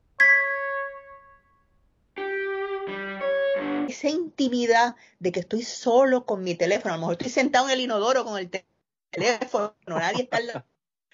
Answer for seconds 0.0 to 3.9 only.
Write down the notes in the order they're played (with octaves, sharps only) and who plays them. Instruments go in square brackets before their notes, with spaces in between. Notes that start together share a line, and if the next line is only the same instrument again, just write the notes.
[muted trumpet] C#5 [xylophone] G#6 B6
[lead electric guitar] G4
G3
C#5
G2 D3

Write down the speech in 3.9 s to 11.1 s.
Esa intimidad de que estoy solo con mi teléfono. A lo mejor estoy sentado en el inodoro con el teléfono, nadie está al